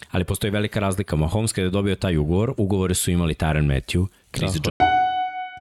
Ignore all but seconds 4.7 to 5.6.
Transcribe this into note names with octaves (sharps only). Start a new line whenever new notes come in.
F#5